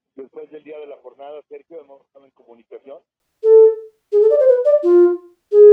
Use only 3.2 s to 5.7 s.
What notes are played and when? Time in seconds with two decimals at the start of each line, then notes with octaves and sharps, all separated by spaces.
3.43 A4
4.12 G#4
4.21 A4
4.30 D5
4.39 C5
4.48 B4
4.65 D5
4.83 F4
5.52 G#4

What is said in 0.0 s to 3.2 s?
Después del día de la jornada, Sergio, hemos estado en comunicación,